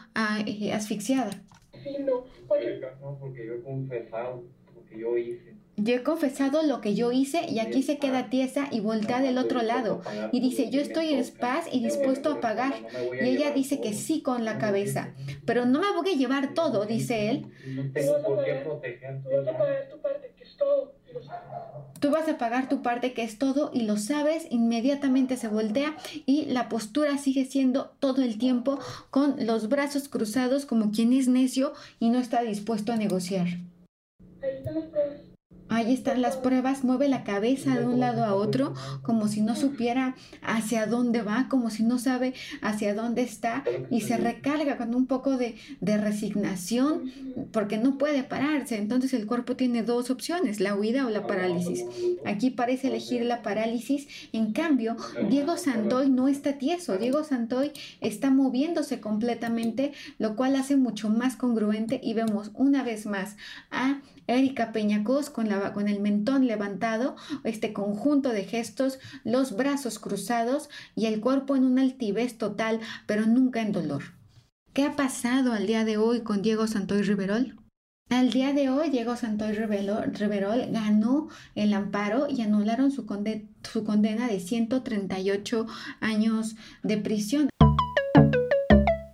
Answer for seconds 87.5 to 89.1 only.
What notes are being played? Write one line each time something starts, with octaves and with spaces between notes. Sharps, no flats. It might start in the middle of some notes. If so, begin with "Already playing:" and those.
D2 D3 A3 B5
B5
C#5
E2 D3 A3 C#4 C#5
B4
C#5
C#2 C#3 G#3 D5
E5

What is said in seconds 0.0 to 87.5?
ah, eh, asfixiada. Sí, no. Oye, no, porque yo he confesado lo que yo hice. Yo he confesado lo que yo hice y aquí se queda tiesa y voltea del otro lado y dice, yo estoy en paz y dispuesto a pagar. Y ella dice que sí con la cabeza, pero no me voy a llevar todo, dice él. No tengo por qué protegerte. tú vas a pagar tu parte, que es todo. Y lo sabes. Tú vas a pagar tu parte que es todo y lo sabes, inmediatamente se voltea y la postura sigue siendo todo el tiempo con los brazos cruzados como quien es necio y no está dispuesto a negociar. Ahí están las pruebas. Ahí están las pruebas, mueve la cabeza de un lado a otro como si no supiera hacia dónde va, como si no sabe hacia dónde está y se recarga con un poco de, de resignación porque no puede pararse. Entonces el cuerpo tiene dos opciones, la huida o la parálisis. Aquí parece elegir la parálisis, en cambio Diego Santoy no está tieso, Diego Santoy está moviéndose completamente, lo cual hace mucho más congruente y vemos una vez más a Erika Peñacos con, la, con el mentón levantado, este conjunto de gestos, los brazos cruzados y el cuerpo en una altivez total, pero nunca en dolor. ¿Qué ha pasado al día de hoy con Diego Santoy Riverol? Al día de hoy, Diego Santoy Riverol ganó el amparo y anularon su, conde- su condena de 138 años de prisión.